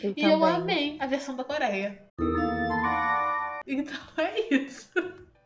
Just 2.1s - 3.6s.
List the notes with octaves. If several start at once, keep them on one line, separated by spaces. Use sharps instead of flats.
E2 D#3 A4 D#6 E6
A#3 F5 A6
A5 B5 C6
D5 F#5 C#6 D6 A#6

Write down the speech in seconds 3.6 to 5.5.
Então é isso.